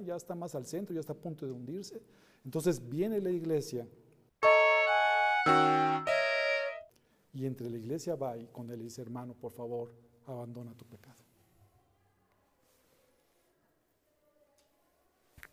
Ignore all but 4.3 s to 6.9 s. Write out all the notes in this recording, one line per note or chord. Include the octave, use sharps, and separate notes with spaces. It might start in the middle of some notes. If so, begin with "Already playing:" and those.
A4 C#5 D#5 A#5 C#6
F#5 G#5
D#3 C#4 F#4 G5 E6
A#4 C#5 D#5 E5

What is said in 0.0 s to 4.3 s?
ya está más al centro, ya está a punto de hundirse. Entonces viene la iglesia